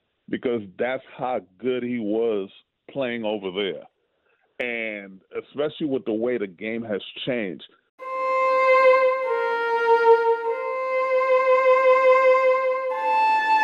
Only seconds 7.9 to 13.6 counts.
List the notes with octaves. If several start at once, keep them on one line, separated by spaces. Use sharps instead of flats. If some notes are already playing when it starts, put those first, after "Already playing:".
C5
A#4
C5
A5